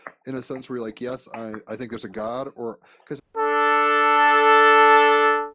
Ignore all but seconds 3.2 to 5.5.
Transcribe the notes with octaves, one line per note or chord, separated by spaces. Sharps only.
D4 A4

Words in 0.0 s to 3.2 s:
in a sense where you're like, yes, I, I think there's a God, or because